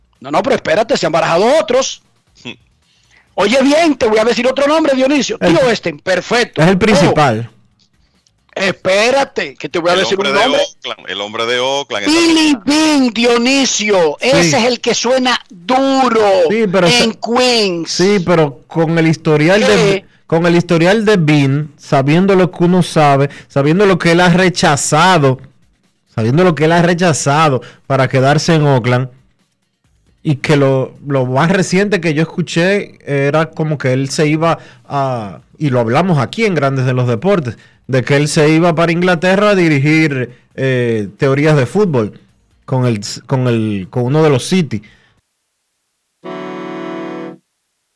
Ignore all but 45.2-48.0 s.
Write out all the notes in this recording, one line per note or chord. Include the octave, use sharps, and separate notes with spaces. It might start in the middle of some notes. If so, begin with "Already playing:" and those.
D3 E3 F#3 B3 E4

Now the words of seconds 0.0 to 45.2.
No, no, pero espérate, se han barajado otros. Oye bien, te voy a decir otro nombre, Dionisio. El- Tío Este, perfecto. Es el principal. Oh, espérate, que te voy a El decir hombre un de nombre. Oakland, el hombre de Oakland. Billy Bean, Dionisio. Ese es el que suena duro Sí, pero en se- Queens. Sí, pero con el historial ¿Qué? de con el historial de Bean, sabiendo lo que uno sabe, sabiendo lo que él ha rechazado, sabiendo lo que él ha rechazado para quedarse en Oakland, y que lo, lo más reciente que yo escuché era como que él se iba a, y lo hablamos aquí en Grandes de los Deportes, de que él se iba para Inglaterra a dirigir eh, teorías de fútbol con, el, con, el, con uno de los City.